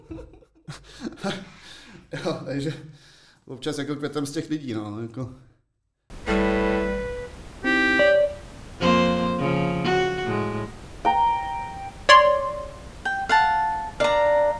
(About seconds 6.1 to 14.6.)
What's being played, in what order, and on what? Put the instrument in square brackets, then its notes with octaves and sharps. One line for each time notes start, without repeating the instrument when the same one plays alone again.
[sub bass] G#1 [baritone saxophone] A2 [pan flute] G3 [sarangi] B4
[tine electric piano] C4 D#4 E4 [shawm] G4
[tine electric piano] C#5 [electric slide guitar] D5
[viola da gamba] F2 A#3 C5
C#3 F3
F#4
A2 G#3
[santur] G5 A#5
[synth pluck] C#5 D5 C6
[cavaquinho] G5
F5 F#5 A5
[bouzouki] D4 A#4 D5 [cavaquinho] F5 A#5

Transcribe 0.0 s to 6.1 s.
Tak jo. jo, takže občas jako květem z těch lidí, no, jako